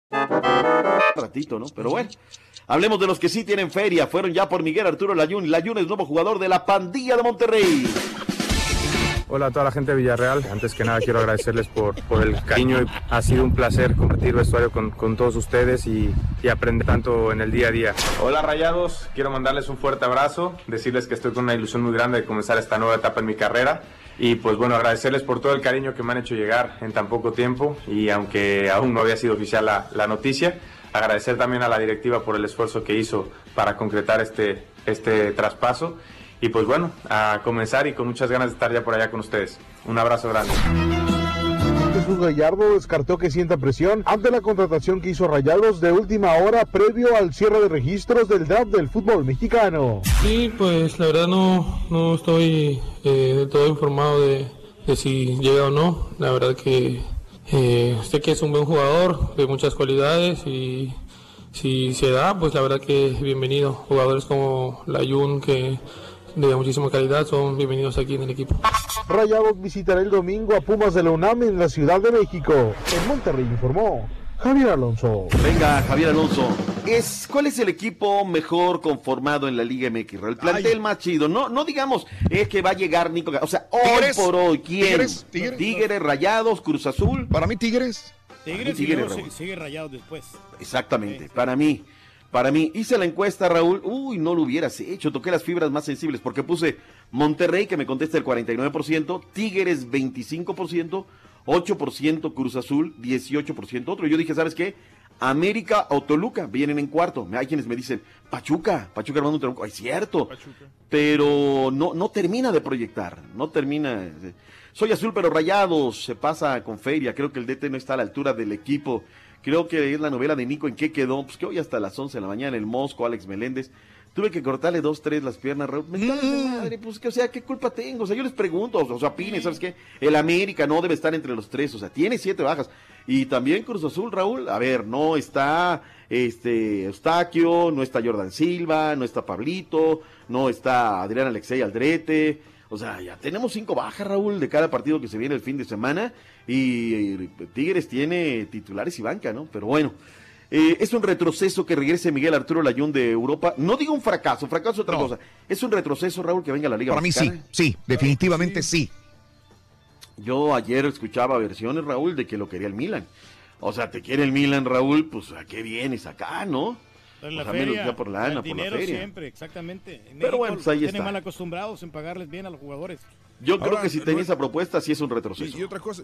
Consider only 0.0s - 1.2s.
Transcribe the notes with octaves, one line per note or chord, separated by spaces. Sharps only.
C#3 A3 G#4 A5
C3 D#3 E3 G3 A3
D2 C3 B3 G4 E5 C6
E3 B3 D#4 A4
F3 G3 G#3 D4 A4
A4 C5 D5 D#5 D#6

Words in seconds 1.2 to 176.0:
ratito, ¿no? Pero bueno. Hablemos de los que sí tienen feria. Fueron ya por Miguel Arturo Layún. Layún es nuevo jugador de la pandilla de Monterrey. Hola a toda la gente de Villarreal. Antes que nada quiero agradecerles por, por el cariño. Ha sido un placer compartir vestuario con, con todos ustedes y, y aprender tanto en el día a día. Hola Rayados, quiero mandarles un fuerte abrazo, decirles que estoy con una ilusión muy grande de comenzar esta nueva etapa en mi carrera y pues bueno, agradecerles por todo el cariño que me han hecho llegar en tan poco tiempo y aunque aún no había sido oficial la, la noticia, agradecer también a la directiva por el esfuerzo que hizo para concretar este, este traspaso y pues bueno, a comenzar y con muchas ganas de estar ya por allá con ustedes. Un abrazo grande. Jesús Gallardo descartó que sienta presión ante la contratación que hizo Rayados de última hora previo al cierre de registros del draft del fútbol mexicano. Sí, pues la verdad no, no estoy eh, del todo informado de, de si llega o no. La verdad que eh, sé que es un buen jugador de muchas cualidades y si se da, pues la verdad que es bienvenido. Jugadores como Layun que de muchísima calidad son bienvenidos aquí en el equipo. Rayados visitará el domingo a Pumas de la UNAM en la Ciudad de México. En Monterrey informó Javier Alonso. Venga, Javier Alonso. Es, ¿Cuál es el equipo mejor conformado en la Liga MX? El plantel más chido. No, no digamos es que va a llegar Nico. O sea, hoy Tigres. por hoy, ¿quién? Tigres, Tigres. Rayados, Cruz Azul. Para mí, Tigres. Tigres Tigres, sigue, sigue rayado después. Exactamente, para mí. Para mí, hice la encuesta, Raúl. Uy, no lo hubieras hecho. Toqué las fibras más sensibles porque puse Monterrey, que me contesta el 49%, Tigres 25%, 8% Cruz Azul, 18% otro. Yo dije, ¿sabes qué? América o Toluca vienen en cuarto. Hay quienes me dicen, Pachuca, Pachuca armando tronco. Es cierto, pero no, no termina de proyectar. No termina. Soy azul, pero rayados. Se pasa con feria. Creo que el DT no está a la altura del equipo. Creo que es la novela de Nico en qué quedó. Pues que hoy hasta las 11 de la mañana el Mosco, Alex Meléndez. tuve que cortarle dos, tres las piernas, Raúl. Me de madre, pues, que, o sea, ¿qué culpa tengo? O sea, yo les pregunto, o sea, Pines, ¿sabes qué? El América no debe estar entre los tres, o sea, tiene siete bajas. Y también Cruz Azul, Raúl, a ver, no está este Eustaquio, no está Jordan Silva, no está Pablito, no está Adrián Alexei Aldrete. O sea, ya tenemos cinco bajas, Raúl, de cada partido que se viene el fin de semana. Y, y Tigres tiene titulares y banca, ¿no? Pero bueno. eh, es un retroceso que regrese Miguel Arturo Layún de Europa. No digo un fracaso, fracaso es otra cosa. Es un retroceso, Raúl, que venga a la Liga Para mí sí, sí, definitivamente sí. Yo ayer escuchaba versiones, Raúl, de que lo quería el Milan. O sea, te quiere el Milan, Raúl, pues ¿a qué vienes acá, no? Pues la O sea, menos feria, ya por lana, el por la dinero feria. siempre, exactamente. En Pero México bueno, pues ahí tienen está. mal acostumbrados en pagarles bien a los jugadores. Yo creo que si no tenía es- esa propuesta, sí es un Y, retroceso. y otra cosa,